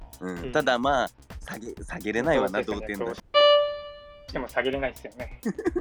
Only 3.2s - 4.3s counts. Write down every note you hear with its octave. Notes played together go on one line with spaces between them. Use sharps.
D5